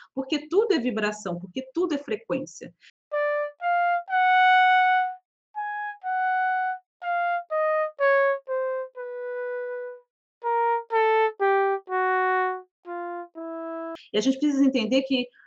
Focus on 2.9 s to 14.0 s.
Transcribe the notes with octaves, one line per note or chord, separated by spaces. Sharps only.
D5
F5
F#5
G#5
F#5
F5
D#5
C#5
C5
B4
A#4
A4
G4
F#4
F4
E4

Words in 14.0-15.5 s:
E a gente precisa entender que